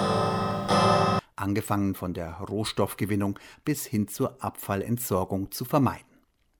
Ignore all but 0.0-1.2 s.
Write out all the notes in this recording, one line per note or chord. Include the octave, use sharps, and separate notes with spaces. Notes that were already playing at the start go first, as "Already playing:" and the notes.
Already playing: A1 G2 D3 F3 D#4
A1 G2 D3 F3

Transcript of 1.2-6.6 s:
angefangen von der Rohstoffgewinnung bis hin zur Abfallentsorgung, zu vermeiden.